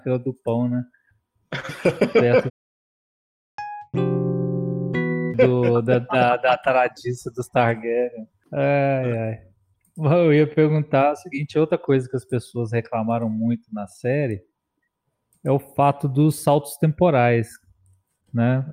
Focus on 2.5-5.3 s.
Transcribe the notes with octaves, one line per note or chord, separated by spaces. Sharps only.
G#5
C3 F3 D4 F#4 G4 C5
E3 B3 F#4 B4 B6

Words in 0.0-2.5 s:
fila do pão, né? Perto